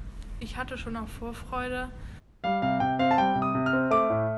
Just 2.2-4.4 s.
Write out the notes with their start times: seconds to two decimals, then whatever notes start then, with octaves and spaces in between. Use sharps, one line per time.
2.44 G3 F5
2.62 C3 F5
2.80 C3 G5
2.99 C4 F5
3.11 A5
3.18 G3 G5
3.35 C3
3.42 D#6
3.55 C3
3.66 F6
3.73 C4
3.91 A3 D6
4.10 A2